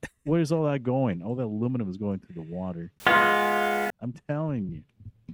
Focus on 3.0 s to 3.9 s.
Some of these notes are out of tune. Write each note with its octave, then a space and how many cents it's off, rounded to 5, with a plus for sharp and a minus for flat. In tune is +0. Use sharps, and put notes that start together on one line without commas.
G#3 +0 B3 -15 F4 +0